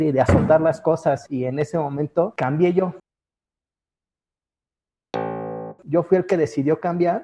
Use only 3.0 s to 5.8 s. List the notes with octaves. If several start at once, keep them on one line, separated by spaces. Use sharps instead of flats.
A1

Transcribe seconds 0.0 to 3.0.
y de azotar las cosas. Y en ese momento cambié yo.